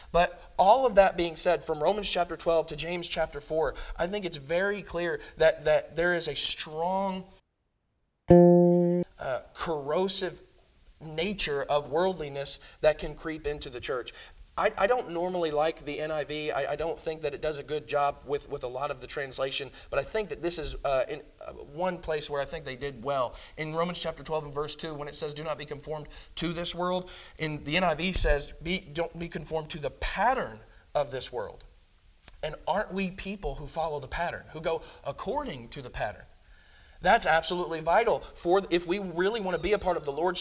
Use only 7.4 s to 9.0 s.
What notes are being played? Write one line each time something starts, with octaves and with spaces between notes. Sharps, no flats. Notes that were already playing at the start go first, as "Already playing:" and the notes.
F3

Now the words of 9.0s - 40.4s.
uh, corrosive nature of worldliness that can creep into the church. I, I don't normally like the NIV. I, I, don't think that it does a good job with, with a lot of the translation, but I think that this is uh, in, uh, one place where I think they did well. In Romans chapter 12 and verse 2, when it says, Do not be conformed to this world, in the NIV says, be, Don't be conformed to the pattern of this world. And aren't we people who follow the pattern, who go according to the pattern? That's absolutely vital for if we really want to be a part of the Lord's